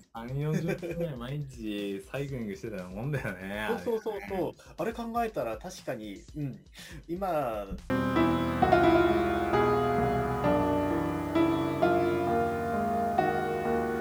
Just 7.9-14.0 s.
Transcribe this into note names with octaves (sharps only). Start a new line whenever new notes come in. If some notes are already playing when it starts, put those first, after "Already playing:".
Already playing: E2 B2 G3 C4
E2 E4
C2 F#4
F4
E4
F4
G#3
B2 G#4
C2
F#2 D4
E3
C#3 E4
F#2 F4
D#2
G#3
D#3 F#4
D#2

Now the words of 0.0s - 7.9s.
3、40分ぐらい毎日サイクリングしてたもんだよね。そうそうそうあれ考えたら確かに、うん。今、